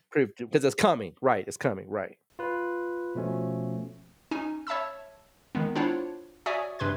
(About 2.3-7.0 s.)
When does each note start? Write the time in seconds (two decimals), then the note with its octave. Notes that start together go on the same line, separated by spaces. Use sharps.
2.39 F4 B4
3.15 B2 F3 A3 C#4
4.31 C#4 D#4 G#5
4.67 C#5 E5 A5 B5 E6
5.55 D#3 G#3 B3
5.76 D4 E4 F4 C5 C#5 F#5
6.46 F#4 C#5 D5 E5 G#5 D#6
6.79 G2 C3 B4 C6 G#6